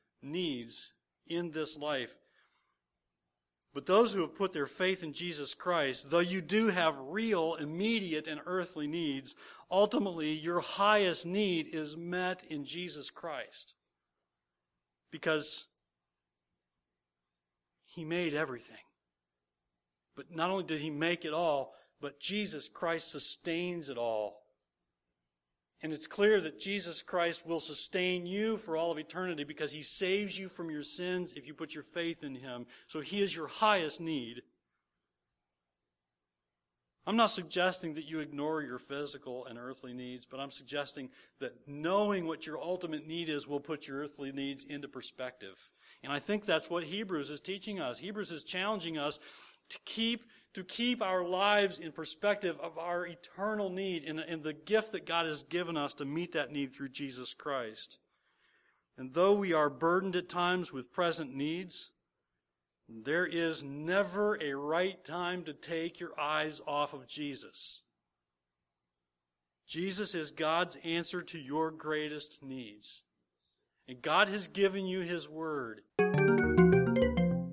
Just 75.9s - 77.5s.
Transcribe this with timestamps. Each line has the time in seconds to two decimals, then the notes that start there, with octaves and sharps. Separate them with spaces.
75.99 F#3 G#4
76.14 D3 G4
76.28 A#3
76.38 F#4
76.43 D#2
76.58 F3 F#4
76.72 C3 G4
76.87 A#3
76.96 C5
77.02 D2 B4
77.17 F3 C5
77.31 C3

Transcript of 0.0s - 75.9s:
needs in this life. But those who have put their faith in Jesus Christ, though you do have real, immediate, and earthly needs, ultimately your highest need is met in Jesus Christ. Because He made everything. But not only did He make it all, but Jesus Christ sustains it all and it's clear that Jesus Christ will sustain you for all of eternity because he saves you from your sins if you put your faith in him. So he is your highest need. I'm not suggesting that you ignore your physical and earthly needs, but I'm suggesting that knowing what your ultimate need is will put your earthly needs into perspective. And I think that's what Hebrews is teaching us. Hebrews is challenging us to keep, to keep our lives in perspective of our eternal need and, and the gift that God has given us to meet that need through Jesus Christ. And though we are burdened at times with present needs, There is never a right time to take your eyes off of Jesus. Jesus is God's answer to your greatest needs. And God has given you His Word